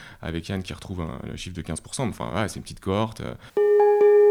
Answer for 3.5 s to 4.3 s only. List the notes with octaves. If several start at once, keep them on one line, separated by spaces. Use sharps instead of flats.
G#4
G#5
G#4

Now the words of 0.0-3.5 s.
avec Yann qui retrouve le chiffre de 15%. Enfin, c'est une petite cohorte, euh,